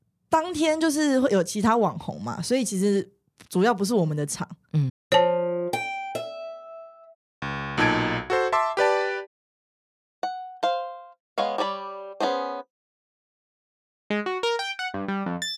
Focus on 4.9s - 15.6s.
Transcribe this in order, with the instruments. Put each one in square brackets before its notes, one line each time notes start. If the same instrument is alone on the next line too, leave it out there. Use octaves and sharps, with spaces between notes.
[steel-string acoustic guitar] F3 [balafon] C#5 A5
[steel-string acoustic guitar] G5
E5
[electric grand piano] C#2
B1 A#2 D#4 A5 G#6 D7
F#4 A4 C5
E5 A5 C6 D6 E6
G4 B4 D5 A5
[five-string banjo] F#5
C5 F5
G#3 B3 C#5 F5
G3 C#5 D5 B5
B3 C#4 G#4 C5
[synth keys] G#3
F#4
A#4
G5
F#5
G2
G3
F2
A6